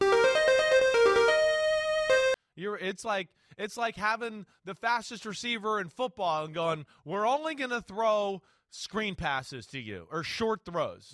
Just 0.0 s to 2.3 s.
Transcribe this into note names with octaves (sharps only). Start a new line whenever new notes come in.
G4
A#4
C5
D#5
C5
D#5
C5
C5
A#4
G4
A#4
D#5
C5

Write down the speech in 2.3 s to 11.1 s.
You're it's like it's like having the fastest receiver in football and going, we're only going to throw screen passes to you or short throws.